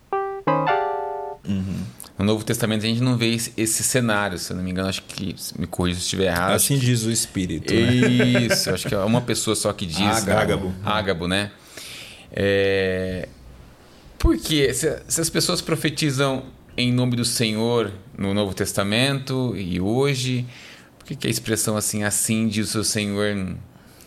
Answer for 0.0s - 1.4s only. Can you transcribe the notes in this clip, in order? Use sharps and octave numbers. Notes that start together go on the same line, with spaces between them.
G4
D#3 C#4 C5 B5 D#6
G4 G#4 D5 F5 F#5 A5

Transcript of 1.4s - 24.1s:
Uhum. No Novo Testamento a gente não vê esse, esse, cenário, se eu não me engano, acho que me corrija se estiver errado. Assim diz o Espírito. Né? Isso, acho que é uma pessoa só que diz. Ágabo. Ágabo, né? É... Por quê? Se, se as pessoas profetizam em nome do Senhor no Novo Testamento e hoje, por que, que a expressão assim, assim diz o Senhor